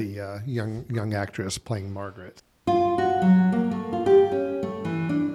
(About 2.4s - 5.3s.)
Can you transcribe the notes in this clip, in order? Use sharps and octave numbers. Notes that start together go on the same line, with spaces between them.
F4
F#4
F#3
A#3
A3
F4
G4
C#4
A3
E3
D4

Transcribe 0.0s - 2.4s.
the uh, young young actress playing Margaret.